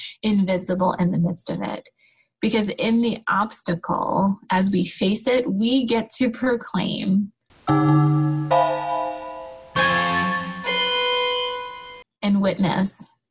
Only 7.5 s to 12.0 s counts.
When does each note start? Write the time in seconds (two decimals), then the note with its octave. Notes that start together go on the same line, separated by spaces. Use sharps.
7.67 D3 D#4 F#5 E6
7.89 D#4
8.51 C5 E5 F5 G#5 A5 B5
9.76 F2 C5 G#5 C#6 A6
10.64 B4 C6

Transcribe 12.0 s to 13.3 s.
and witness